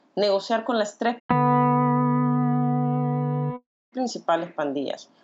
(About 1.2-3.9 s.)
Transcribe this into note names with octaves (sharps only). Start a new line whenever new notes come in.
D3 B3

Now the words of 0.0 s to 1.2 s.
Negociar con las tres